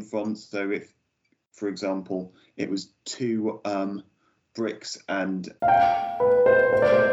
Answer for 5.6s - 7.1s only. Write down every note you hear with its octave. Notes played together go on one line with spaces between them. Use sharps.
F5
G5
B4
C5
C5
D5
C5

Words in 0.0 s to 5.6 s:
from. So if, for example, it was two um, bricks and